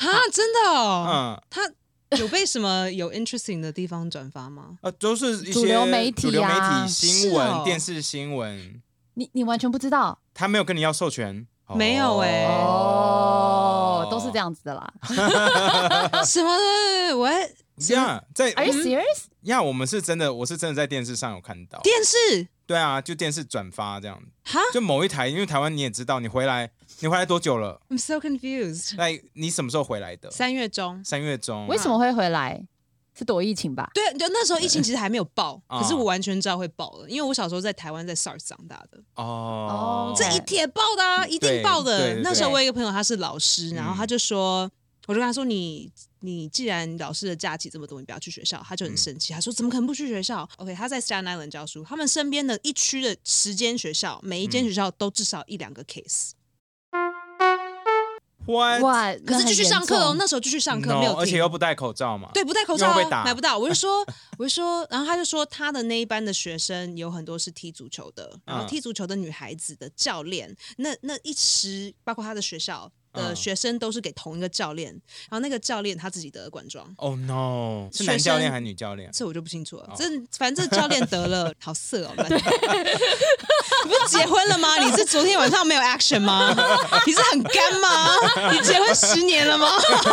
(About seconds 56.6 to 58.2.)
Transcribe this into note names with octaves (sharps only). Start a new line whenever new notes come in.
F4
F#4
A4